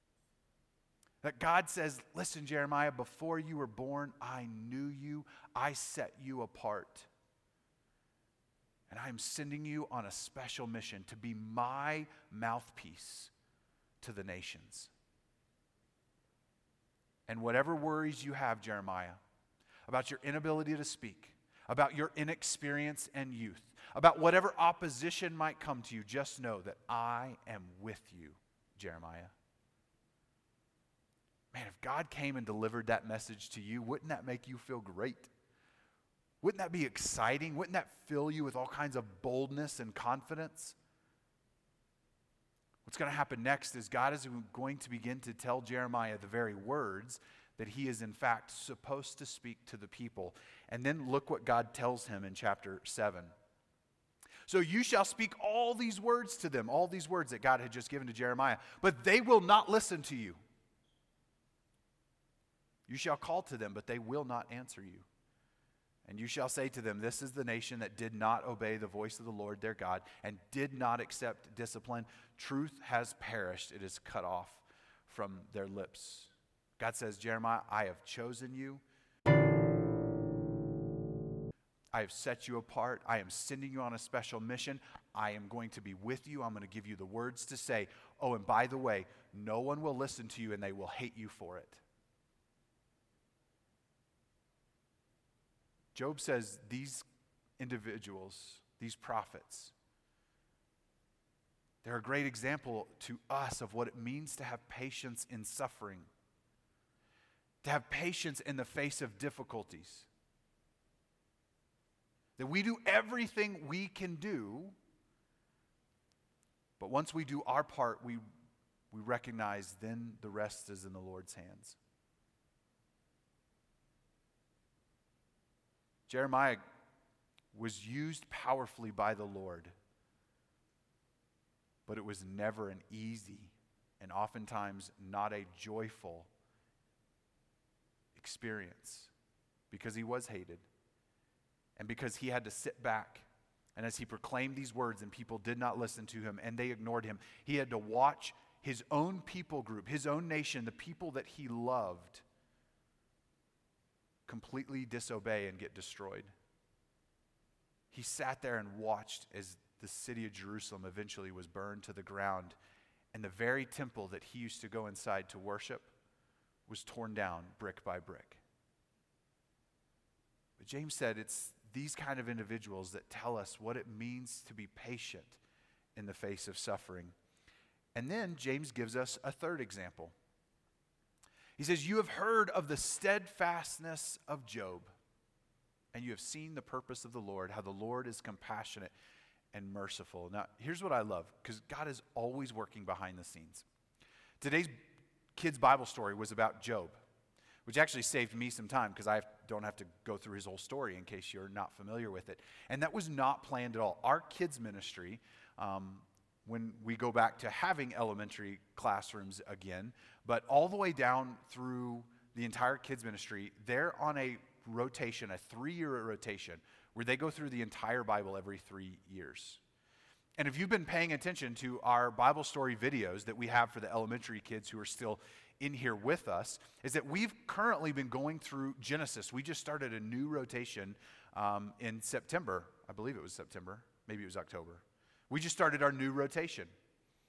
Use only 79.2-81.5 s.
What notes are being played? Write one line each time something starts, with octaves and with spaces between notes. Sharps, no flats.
A1 A#2 D3 D5 B5 C7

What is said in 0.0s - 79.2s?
That God says, Listen, Jeremiah, before you were born, I knew you, I set you apart. And I'm sending you on a special mission to be my mouthpiece to the nations. And whatever worries you have, Jeremiah, about your inability to speak, about your inexperience and youth, about whatever opposition might come to you, just know that I am with you, Jeremiah. Man, if God came and delivered that message to you, wouldn't that make you feel great? Wouldn't that be exciting? Wouldn't that fill you with all kinds of boldness and confidence? What's going to happen next is God is going to begin to tell Jeremiah the very words that he is, in fact, supposed to speak to the people. And then look what God tells him in chapter 7. So you shall speak all these words to them, all these words that God had just given to Jeremiah, but they will not listen to you. You shall call to them, but they will not answer you. And you shall say to them, This is the nation that did not obey the voice of the Lord their God and did not accept discipline. Truth has perished, it is cut off from their lips. God says, Jeremiah, I have chosen you.